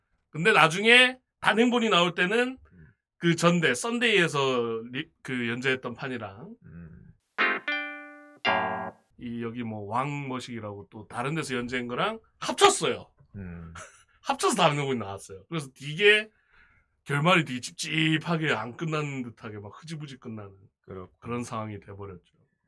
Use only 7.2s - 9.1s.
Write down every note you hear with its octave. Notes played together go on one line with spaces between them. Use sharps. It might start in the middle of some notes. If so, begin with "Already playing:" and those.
G#3 A3 C4 D#4 F4 G4
D4 G5
F#2 A2 A#3 G4 F5